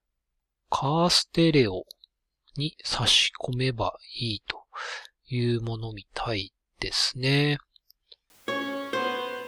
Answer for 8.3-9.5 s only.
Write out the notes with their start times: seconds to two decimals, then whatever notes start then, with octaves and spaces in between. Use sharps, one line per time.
8.48 C#4 C#5
8.93 B3 C5